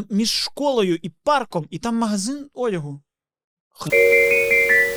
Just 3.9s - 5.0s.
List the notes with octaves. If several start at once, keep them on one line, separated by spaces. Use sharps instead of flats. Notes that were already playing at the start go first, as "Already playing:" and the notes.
F#4 A#4 C#5 C7 D7
C7 D7
C#7 D#7
C7 D7
A6 B6